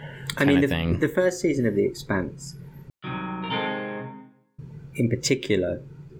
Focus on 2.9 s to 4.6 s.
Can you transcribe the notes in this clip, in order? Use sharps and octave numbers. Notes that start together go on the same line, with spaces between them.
C2 C3 D#3 F#3
A#4
C3 D#3 G#3 C4 A4